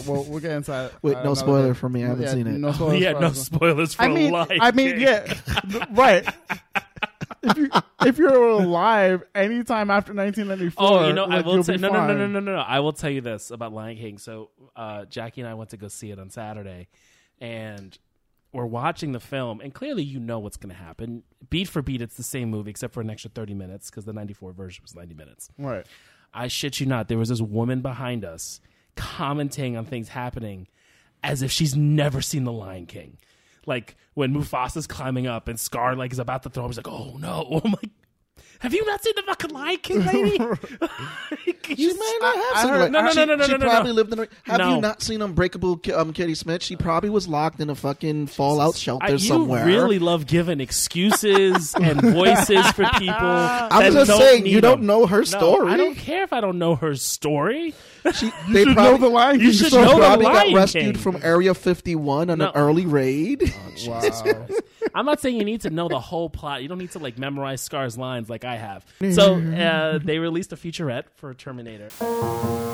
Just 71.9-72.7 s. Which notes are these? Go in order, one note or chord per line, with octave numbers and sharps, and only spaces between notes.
A#3
A#2
A#2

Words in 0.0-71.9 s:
Well, we'll get inside. uh, Wait, no spoiler day. for me. I haven't Yeah, seen it. No spoilers. yeah, for no spoilers for I mean, Lion I mean, yeah, right. if you if you're alive anytime after 1994, Oh, you know, I like, will you'll say no, no, no, no, no, no, no. I will tell you this about Lion King. So, uh, Jackie and I went to go see it on Saturday, and we're watching the film, and clearly, you know what's going to happen. Beat for beat, it's the same movie except for an extra thirty minutes because the '94 version was ninety minutes. Right. I shit you not. There was this woman behind us commenting on things happening as if she's never seen The Lion King. Like when Mufasa's climbing up and Scar like is about to throw him, he's like, "Oh no!" Oh I'm like, "Have you not seen the fucking Lion King, lady?" You may not have I seen heard- like, No, no, she, no, no, no, she no, no, probably no. lived in. A, have No. you not seen Unbreakable Ki- um, Kitty Smith? She probably was locked in a fucking fallout shelter I, you somewhere. really love giving excuses and voices for people. I'm that just don't saying need you don't know her No, story. I don't care if I don't know her story. She, they should probably, know the Lion You King should story. know the probably got rescued King. from Area 51 on No. an early raid. Wow. I'm not saying you need to know the whole plot. You don't need to like memorize Scar's lines like I have. So uh, they released a featurette for Terminator.